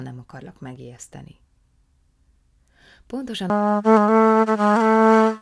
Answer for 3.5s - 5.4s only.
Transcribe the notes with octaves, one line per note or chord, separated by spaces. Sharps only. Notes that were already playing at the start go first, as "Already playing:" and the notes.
Already playing: G#3
A3
G#3
A3
A3
G#3
A#3
A3